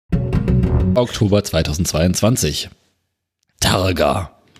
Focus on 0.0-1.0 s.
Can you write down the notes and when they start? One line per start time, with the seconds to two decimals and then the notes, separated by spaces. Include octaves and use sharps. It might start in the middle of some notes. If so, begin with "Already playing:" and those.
0.12 E1 C#3
0.33 G#3 A#3
0.48 B1
0.63 D#1 C#2
0.80 F#2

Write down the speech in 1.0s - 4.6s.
Oktober 2022. Targa.